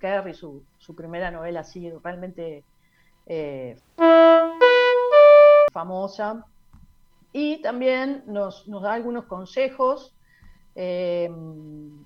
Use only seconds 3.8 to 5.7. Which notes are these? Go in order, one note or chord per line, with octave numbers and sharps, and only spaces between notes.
E4
B4
D5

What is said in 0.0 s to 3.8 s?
Kerry, su, primera novela así realmente eh,